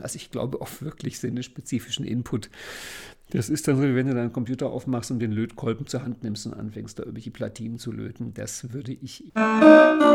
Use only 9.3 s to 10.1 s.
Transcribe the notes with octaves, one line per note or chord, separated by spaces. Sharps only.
A3
D#4
D4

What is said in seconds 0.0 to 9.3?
Also ich glaube auf wirklich sinnespezifischen Input. Das ist dann so, wie wenn du deinen Computer aufmachst und den Lötkolben zur Hand nimmst und anfängst, da irgendwelche Platinen zu löten. Das würde ich